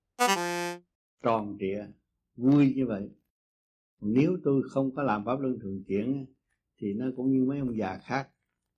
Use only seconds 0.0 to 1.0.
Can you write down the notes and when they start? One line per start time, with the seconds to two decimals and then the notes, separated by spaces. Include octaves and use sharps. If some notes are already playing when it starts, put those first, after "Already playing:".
0.20 B3
0.28 G3
0.36 F3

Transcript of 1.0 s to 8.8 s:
tròn trịa, vui như vậy. Nếu tôi không có làm pháp luân thường chuyển thì nó cũng như mấy ông già khác.